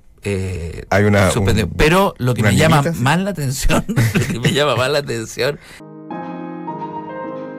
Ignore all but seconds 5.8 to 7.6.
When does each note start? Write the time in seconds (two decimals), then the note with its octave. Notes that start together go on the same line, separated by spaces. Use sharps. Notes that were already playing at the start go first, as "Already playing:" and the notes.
Already playing: D#3 G#3 D#4
6.10 F3 C4 D#4 G#5
6.67 D#3 G#3 D#4 A#5
6.81 A#5
6.96 A#5
7.09 C5
7.24 D#3 G#3 C4